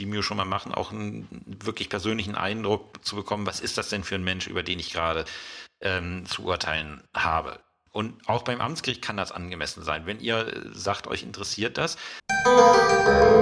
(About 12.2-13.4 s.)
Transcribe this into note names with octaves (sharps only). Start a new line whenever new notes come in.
G5
B3
A#3
G4
G5
C#2
A1